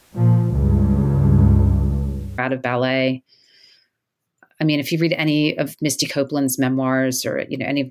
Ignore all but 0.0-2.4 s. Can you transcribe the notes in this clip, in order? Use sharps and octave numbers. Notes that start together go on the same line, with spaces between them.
A#2 F3
C#2 G2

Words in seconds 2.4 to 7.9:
out of ballet. I mean, if you read any of Misty Copeland's memoirs or, you know, any of